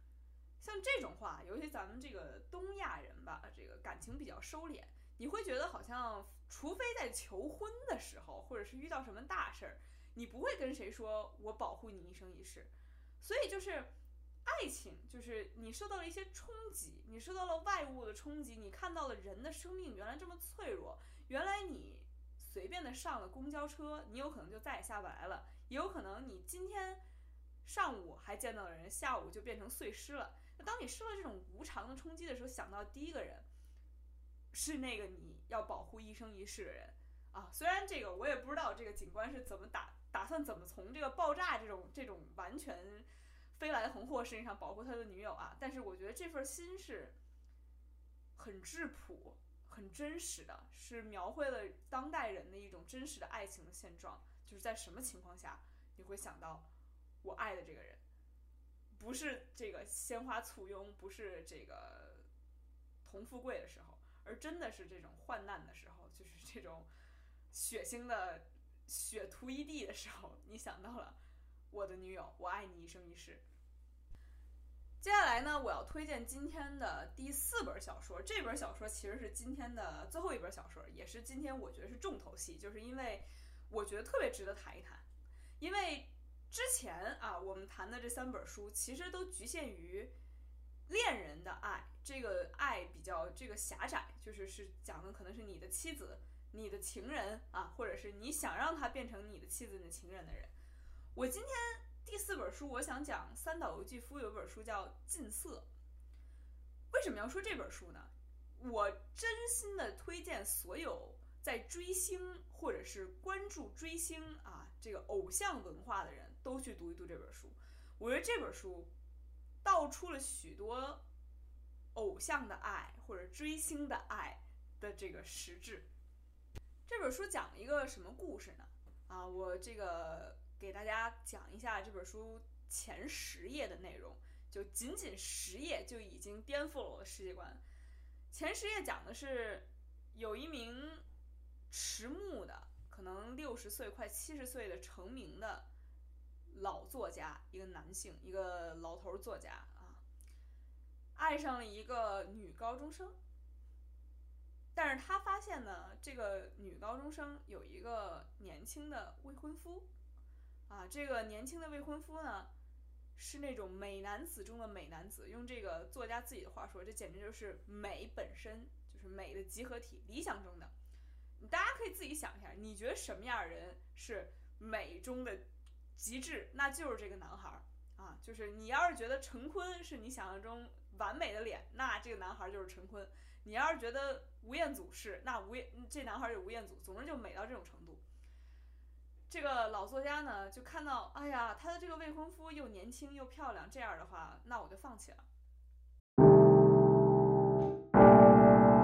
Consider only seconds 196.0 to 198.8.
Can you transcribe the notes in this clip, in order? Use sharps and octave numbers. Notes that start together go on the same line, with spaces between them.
C2 C3 D#3 A3 D#4
C2 A#2 A3 D4